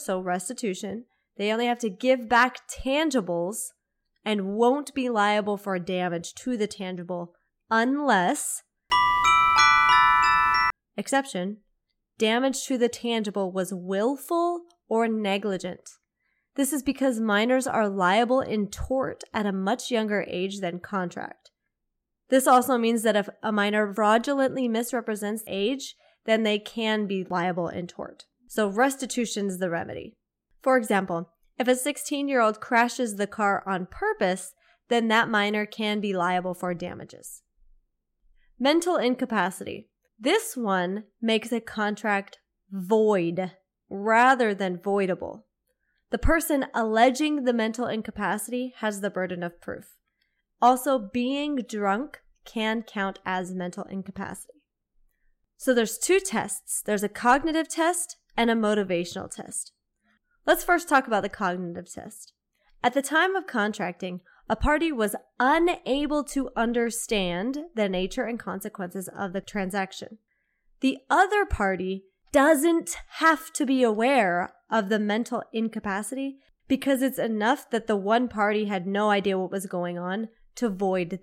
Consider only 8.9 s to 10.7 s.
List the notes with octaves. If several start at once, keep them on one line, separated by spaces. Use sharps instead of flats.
B5 D6 B6 F#7
E6 D7 F#7
A5 D6 F#6 B6 D7
B5 E6 A6
E6 A6 E7
B6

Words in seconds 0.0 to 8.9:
so restitution. They only have to give back tangibles and won't be liable for damage to the tangible unless,